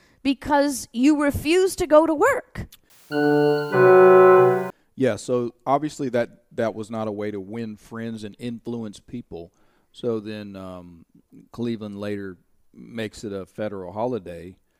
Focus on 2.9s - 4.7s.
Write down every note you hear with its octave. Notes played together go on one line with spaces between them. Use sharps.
D3 F6 F#6
C3 F#3 B4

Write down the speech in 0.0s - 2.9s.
because you refuse to go to work.